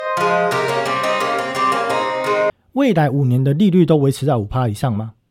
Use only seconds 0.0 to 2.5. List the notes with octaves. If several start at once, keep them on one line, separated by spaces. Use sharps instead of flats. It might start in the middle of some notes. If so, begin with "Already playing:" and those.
Already playing: C5 D#5
F3 G#3
C3 G4 A#4
A#3 C#4
G3 C4
C4 D#4
C3 A#3 C#4
C4
G3 C4
A#3 C#4
C3 C4 D#4
D#3 G#3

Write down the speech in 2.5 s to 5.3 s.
未来五年的利率都维持在五趴以上吗？